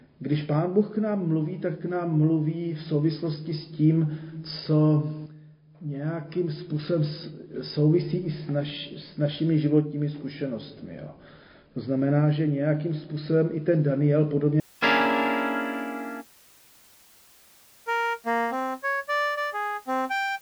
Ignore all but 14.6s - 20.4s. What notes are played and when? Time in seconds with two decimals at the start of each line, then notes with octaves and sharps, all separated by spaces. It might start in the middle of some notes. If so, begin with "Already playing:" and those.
14.82 A#3 C#4 D4 E4 G#4 A#4
17.88 A#4
18.26 A#3
18.52 C4
18.83 C#5
19.09 D5
19.37 D5
19.53 G#4
19.87 C4
20.10 G5